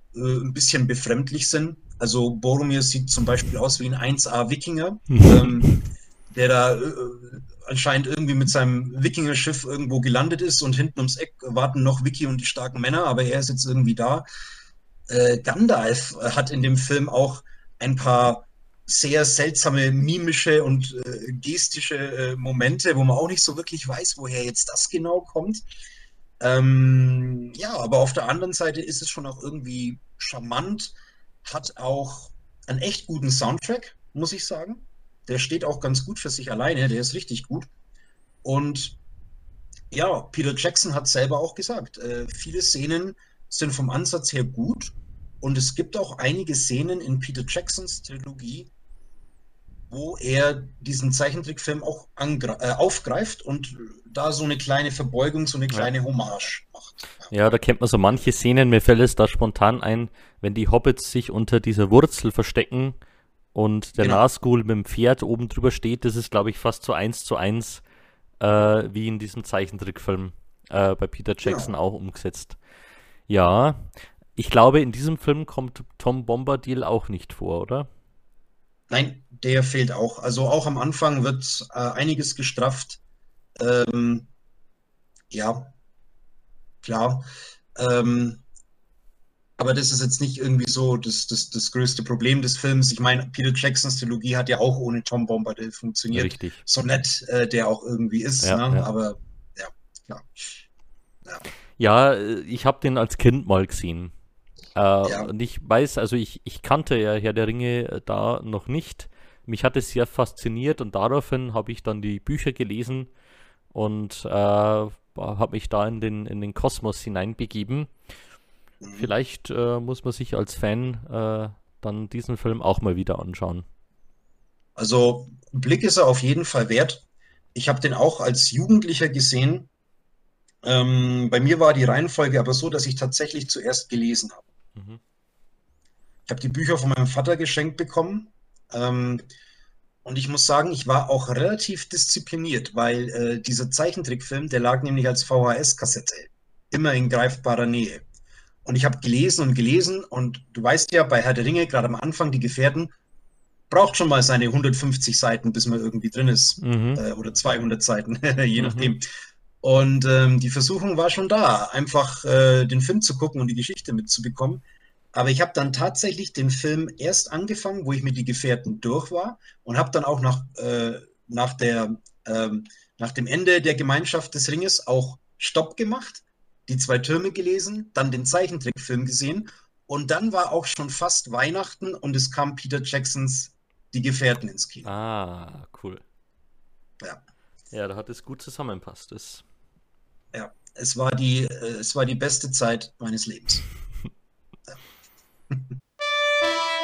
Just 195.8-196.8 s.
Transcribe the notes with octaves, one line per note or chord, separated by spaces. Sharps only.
D5
E4